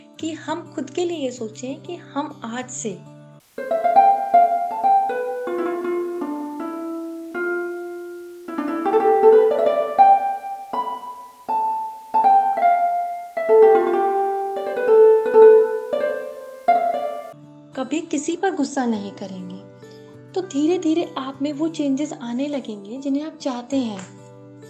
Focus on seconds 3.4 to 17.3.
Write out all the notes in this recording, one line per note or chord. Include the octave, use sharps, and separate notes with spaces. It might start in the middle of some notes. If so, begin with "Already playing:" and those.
C5
E5
F5
G5
F5
A5
G5
B4
F4
E4
F4
F4
D4
E4
F4
E4
D4
E4
G4
A4
G4
A4
B4
D5
E5
D5
G5
B5
A5
A5
G5
E5
F5
E5
A4
G4
F4
F4
G4
D5
C5
B4
A4
B4
A4
B4
D5
C5
F5
E5
D5